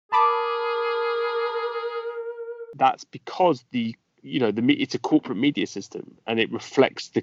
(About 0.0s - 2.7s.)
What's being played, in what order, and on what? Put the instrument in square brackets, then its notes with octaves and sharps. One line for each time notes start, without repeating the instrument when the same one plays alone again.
[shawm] G#4 [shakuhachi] A#4 [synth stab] A5 B5 D6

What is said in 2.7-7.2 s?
That's because the you know the it's a corporate media system and it reflects the